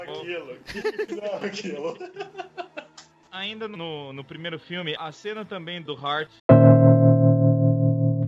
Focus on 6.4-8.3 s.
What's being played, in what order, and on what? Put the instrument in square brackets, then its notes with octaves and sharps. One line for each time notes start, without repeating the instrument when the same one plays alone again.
[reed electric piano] A#2 D#3 C#4 C5 E5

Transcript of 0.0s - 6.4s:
Aquilo, aquilo. Ainda no, no primeiro filme, a cena também do Hart.